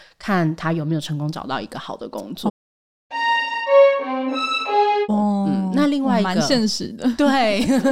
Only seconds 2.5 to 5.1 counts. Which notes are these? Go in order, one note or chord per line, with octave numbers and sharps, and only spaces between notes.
A#5
C#5
C4
E6
G#4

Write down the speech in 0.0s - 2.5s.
看他有没有成功找到一个好的工作。